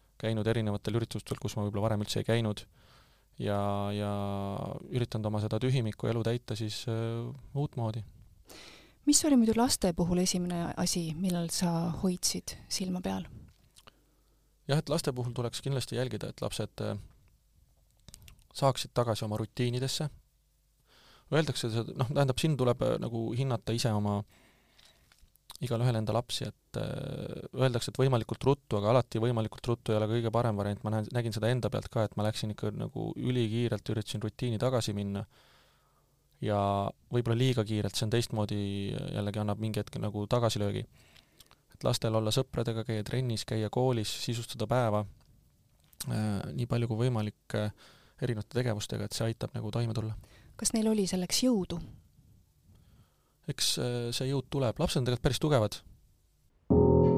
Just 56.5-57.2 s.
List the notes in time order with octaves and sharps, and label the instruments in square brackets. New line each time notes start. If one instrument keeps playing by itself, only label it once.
[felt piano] E1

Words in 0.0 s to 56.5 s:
käinud erinevatel üritustel, kus ma võib-olla varem üldse ei käinud, ja, ja üritanud oma seda tühimikku elu täita siis uh, uutmoodi mis oli muidu laste puhul esimene asi, millal sa hoidsid silma peal? jah, et laste puhul tuleks kindlasti jälgida, et lapsed äh, saaksid tagasi oma rutiinidesse, öeldakse, noh, tähendab, siin tuleb nagu hinnata ise oma igalühel enda lapsi, et öeldakse, et võimalikult ruttu, aga alati võimalikult ruttu ei ole kõige parem variant, ma näen, nägin seda enda pealt ka, et ma läksin ikka nagu ülikiirelt, üritasin rutiini tagasi minna ja võib-olla liiga kiirelt, see on teistmoodi, jällegi annab mingi hetk nagu tagasilöögi. et lastel olla sõpradega, käia trennis, käia koolis, sisustada päeva äh, nii palju kui võimalik äh, erinevate tegevustega, et see aitab nagu toime tulla. Kas neil oli selleks jõudu? eks äh, see jõud tuleb, lapsed on tegelikult päris tugevad.